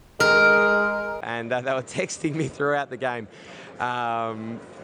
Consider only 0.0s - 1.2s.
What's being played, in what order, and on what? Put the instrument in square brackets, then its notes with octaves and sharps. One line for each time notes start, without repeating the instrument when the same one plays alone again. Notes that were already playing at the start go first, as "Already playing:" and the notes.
[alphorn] G#3 [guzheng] A#4